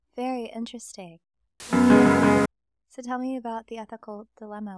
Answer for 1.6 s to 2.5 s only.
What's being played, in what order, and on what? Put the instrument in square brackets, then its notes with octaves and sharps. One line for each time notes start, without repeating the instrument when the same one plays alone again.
[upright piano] F#2 [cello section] B3
[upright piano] C#3 G#3
F#2
C#3 G#3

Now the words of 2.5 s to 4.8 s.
So tell me about the ethical dilemma.